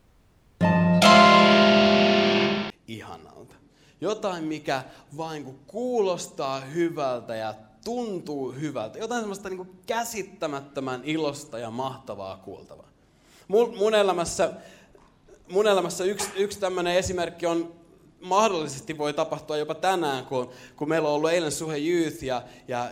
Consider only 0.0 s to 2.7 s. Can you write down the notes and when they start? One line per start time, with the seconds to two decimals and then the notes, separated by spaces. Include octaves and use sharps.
0.61 F3 D#5 A5
1.02 F3 G3 G#3 F4 E5 C6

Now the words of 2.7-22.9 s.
ihanalta? Jotain, mikä vain kuulostaa hyvältä ja tuntuu hyvältä. Jotain semmoista niin käsittämättömän ilosta ja mahtavaa kuultavaa. Mun, mun elämässä, mun elämässä yksi, yksi tämmöinen esimerkki on mahdollisesti voi tapahtua jopa tänään, kun, kun meillä on ollut eilen Suhe Youth ja, ja,